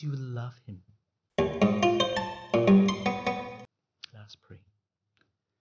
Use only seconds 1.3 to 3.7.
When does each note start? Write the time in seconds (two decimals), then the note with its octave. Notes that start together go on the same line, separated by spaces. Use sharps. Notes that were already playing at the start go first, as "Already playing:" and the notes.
1.39 D#2
1.62 G#2
1.83 F4
2.00 C5
2.17 A5
2.54 A#2
2.68 G2
2.89 C6
3.06 B3
3.27 B3